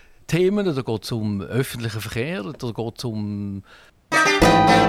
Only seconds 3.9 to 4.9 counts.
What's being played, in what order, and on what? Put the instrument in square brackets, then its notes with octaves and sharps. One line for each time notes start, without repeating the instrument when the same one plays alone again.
[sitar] D#4 D5 E5
D4 G4
[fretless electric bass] A1 G#2 E3 [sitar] F3 [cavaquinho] B4 D#5 G5
[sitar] F3 A3 D4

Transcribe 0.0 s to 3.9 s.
Themen. Da geht es um öffentlichen Verkehr, da geht es um